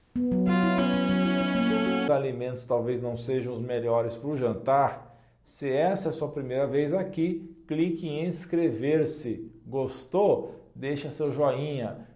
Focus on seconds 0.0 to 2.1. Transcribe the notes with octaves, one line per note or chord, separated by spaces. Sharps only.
B3
F#3
F#3 F4
E4
B3 C#4
F#3
F#3
E4
D#4
A#3
A4
F#4